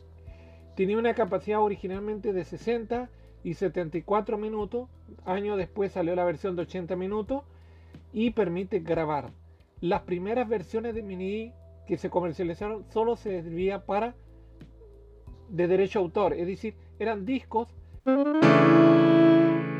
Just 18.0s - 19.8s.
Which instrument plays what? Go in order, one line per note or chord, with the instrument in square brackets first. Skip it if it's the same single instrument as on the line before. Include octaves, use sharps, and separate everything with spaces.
[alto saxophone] C4
C#4
D4
D#4
[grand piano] C#3 E3 A3 D4 [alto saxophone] E4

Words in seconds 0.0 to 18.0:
Tenía una capacidad originalmente de 60 y 74 minutos. Años después salió la versión de 80 minutos y permite grabar. Las primeras versiones de Mini que se comercializaron solo servía para de derecho autor, es decir, eran discos